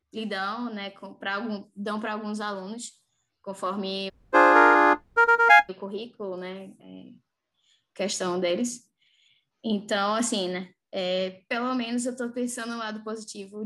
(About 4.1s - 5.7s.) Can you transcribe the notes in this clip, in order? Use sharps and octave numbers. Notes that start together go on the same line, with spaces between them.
D4 F4 G#4 C5
A#4
A#4
A#4
A#4
F5 G#5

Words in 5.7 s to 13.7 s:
o currículo, né, é, questão deles. Então, assim, né, é, pelo menos eu estou pensando no lado positivo